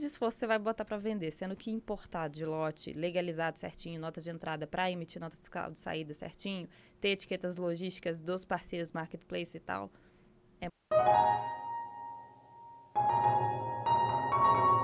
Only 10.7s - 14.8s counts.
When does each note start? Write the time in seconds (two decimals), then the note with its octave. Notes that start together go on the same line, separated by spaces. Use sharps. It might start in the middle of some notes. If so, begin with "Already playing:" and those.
10.91 D#5
10.99 F#5
11.06 G#5
11.14 A#5
12.96 G#5
13.09 A#5
13.24 G#5
13.86 A#5
14.09 A#5
14.32 C#6
14.44 A#5
14.54 C#6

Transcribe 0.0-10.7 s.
de esforço você vai botar para vender, sendo que importar de lote, legalizado certinho, nota de entrada para emitir nota fiscal de saída certinho, ter etiquetas logísticas dos parceiros marketplace e tal, é